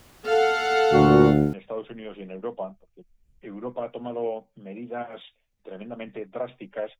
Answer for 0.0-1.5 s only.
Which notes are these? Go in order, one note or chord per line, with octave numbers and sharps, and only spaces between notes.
A4 F5 F#5
D2 A#2 F#4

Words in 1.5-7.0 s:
Estados Unidos y en Europa porque Europa ha tomado medidas tremendamente drásticas,